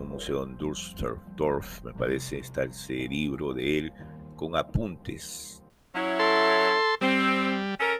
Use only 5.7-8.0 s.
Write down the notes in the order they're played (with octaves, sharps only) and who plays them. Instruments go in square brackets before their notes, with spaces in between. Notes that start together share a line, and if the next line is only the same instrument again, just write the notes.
[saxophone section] F#3 C#4 E4
[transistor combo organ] A4 C6
[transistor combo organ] G3 [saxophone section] C4
[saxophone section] C#4 A4 A#4